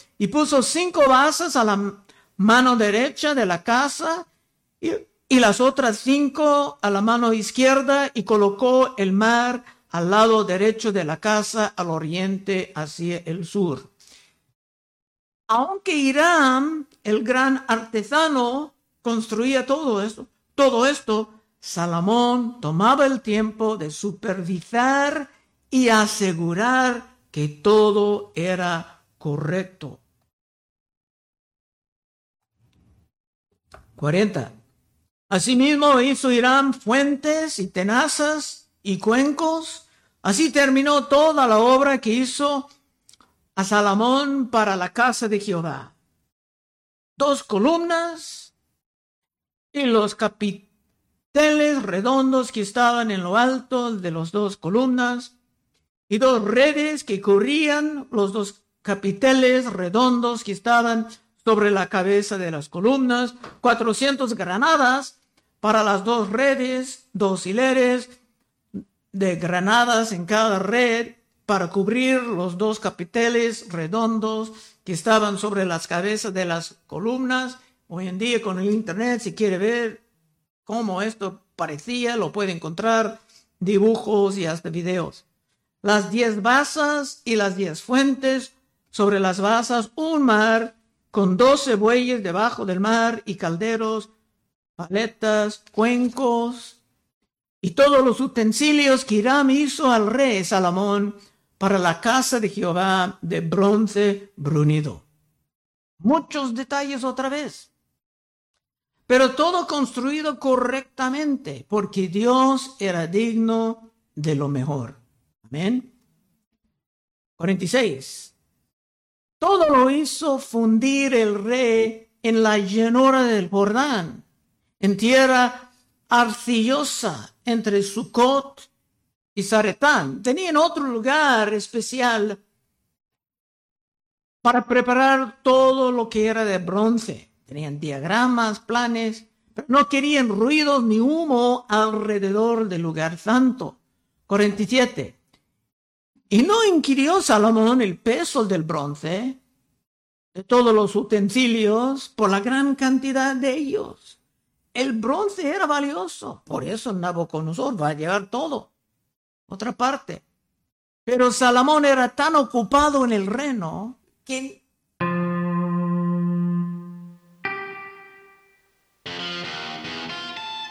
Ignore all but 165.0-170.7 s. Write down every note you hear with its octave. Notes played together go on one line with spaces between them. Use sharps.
F3
G4
F2
F3
D#2
E2
F4
A5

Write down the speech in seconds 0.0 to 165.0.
Y puso cinco basas a la mano derecha de la casa y, las otras cinco a la mano izquierda y colocó el mar al lado derecho de la casa al oriente hacia el sur. Aunque Irán, el gran artesano, construía todo esto, todo esto, Salomón tomaba el tiempo de supervisar y asegurar que todo era correcto. 40. Asimismo hizo Irán fuentes y tenazas y cuencos. Así terminó toda la obra que hizo a Salomón para la casa de Jehová. Dos columnas y los capiteles redondos que estaban en lo alto de las dos columnas y dos redes que cubrían los dos capiteles redondos que estaban sobre la cabeza de las columnas, 400 granadas para las dos redes, dos hileres de granadas en cada red para cubrir los dos capiteles redondos que estaban sobre las cabezas de las columnas. Hoy en día con el internet, si quiere ver cómo esto parecía, lo puede encontrar, dibujos y hasta videos. Las diez basas y las diez fuentes, sobre las basas un mar con doce bueyes debajo del mar y calderos, paletas, cuencos y todos los utensilios que Hiram hizo al rey Salomón para la casa de Jehová de bronce brunido. Muchos detalles otra vez pero todo construido correctamente, porque Dios era digno de lo mejor. Amén. 46. Todo lo hizo fundir el rey en la llanura del Jordán, en tierra arcillosa entre Sucot y Zaretán. Tenían otro lugar especial para preparar todo lo que era de bronce. Tenían diagramas, planes, pero no querían ruidos ni humo alrededor del lugar santo. 47. Y no inquirió Salomón el peso del bronce, de todos los utensilios, por la gran cantidad de ellos. El bronce era valioso, por eso Nabucodonosor va a llevar todo. Otra parte. Pero Salomón era tan ocupado en el reino que